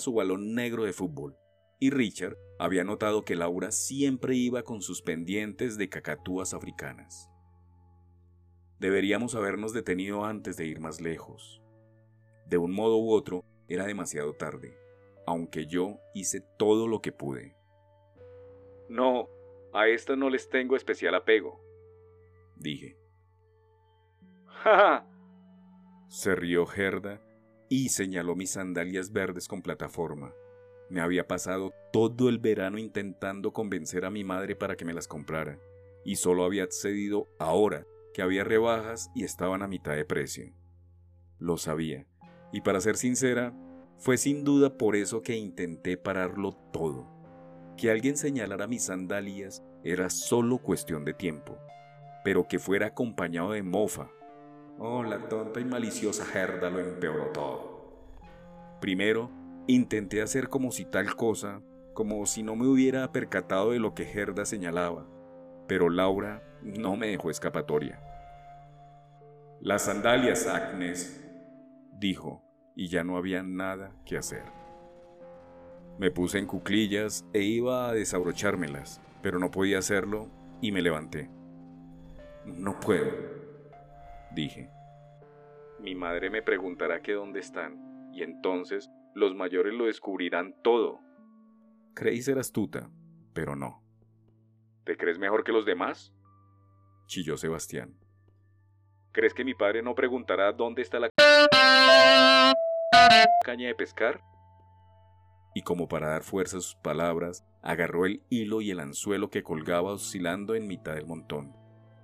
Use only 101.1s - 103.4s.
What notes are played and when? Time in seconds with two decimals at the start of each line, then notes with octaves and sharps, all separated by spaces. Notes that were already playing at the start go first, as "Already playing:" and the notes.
101.18 D4 D5
101.53 C4
101.88 E5
102.93 B3 F5
103.10 A3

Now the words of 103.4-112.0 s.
caña de pescar? Y como para dar fuerza a sus palabras, agarró el hilo y el anzuelo que colgaba oscilando en mitad del montón.